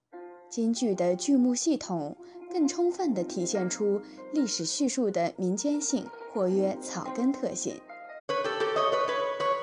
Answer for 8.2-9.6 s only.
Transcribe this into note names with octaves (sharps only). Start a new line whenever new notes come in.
B4 C#5
G4 A4
G4 A4
C#5 D#5
B4 C#5
B4 C#5
B4 C#5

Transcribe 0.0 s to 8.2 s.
京剧的剧目系统更充分地体现出历史叙述的民间性或曰草根特性，